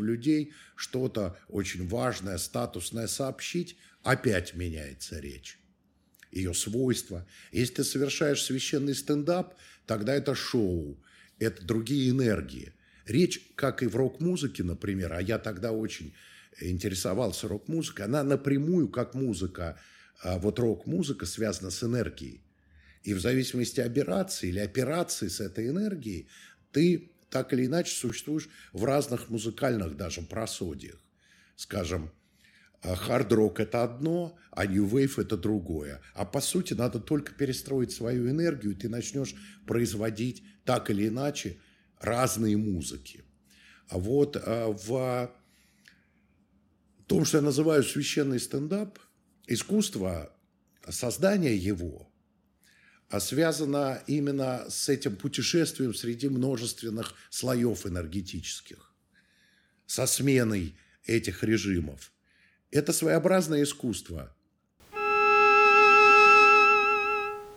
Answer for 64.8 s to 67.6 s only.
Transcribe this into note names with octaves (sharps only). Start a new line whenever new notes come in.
G#4 E6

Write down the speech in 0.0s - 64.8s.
людей что-то очень важное, статусное сообщить, опять меняется речь, ее свойства. Если ты совершаешь священный стендап, тогда это шоу, это другие энергии. Речь, как и в рок-музыке, например, а я тогда очень интересовался рок-музыкой, она напрямую, как музыка, а вот рок-музыка связана с энергией. И в зависимости от операции или операции с этой энергией, ты так или иначе существуешь в разных музыкальных даже просодиях. Скажем, хард-рок– это одно, а нью-вейв– это другое. А по сути надо только перестроить свою энергию, и ты начнешь производить так или иначе разные музыки. А вот а, в том, что я называю священный стендап, искусство создания его а связано именно с этим путешествием среди множественных слоев энергетических, со сменой этих режимов. Это своеобразное искусство.